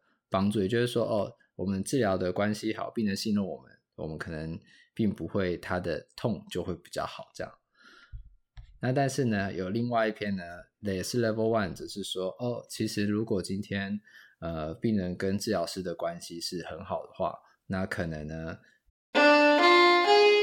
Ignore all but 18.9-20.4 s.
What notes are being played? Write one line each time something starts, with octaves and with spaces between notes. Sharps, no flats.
D4
F4
G#4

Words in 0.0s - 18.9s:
帮助，也就是说，哦，我们治疗的关系好，病人信任我们，我们可能并不会他的痛就会比较好这样。那但是呢，有另外一篇呢，也是 Level One，只是说，哦，其实如果今天 呃病人跟治疗师的关系是很好的话，那可能呢，